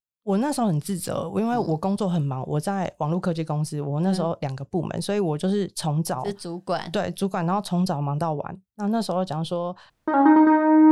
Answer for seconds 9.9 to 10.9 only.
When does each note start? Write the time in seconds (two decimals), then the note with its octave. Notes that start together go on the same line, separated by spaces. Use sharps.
10.07 D#4
10.14 C#4
10.25 D#4
10.36 D#4
10.47 D#4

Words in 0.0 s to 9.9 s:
我那时候很自责，因为我工作很忙，我在网络科技公司，我那时候两个部门，嗯、所以我就是从早是主管，对主管，然后从早忙到晚。那那时候讲说